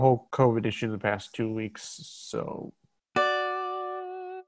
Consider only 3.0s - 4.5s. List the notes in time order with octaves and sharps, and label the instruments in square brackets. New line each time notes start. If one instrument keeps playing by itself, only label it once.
[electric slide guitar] F#4 [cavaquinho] D5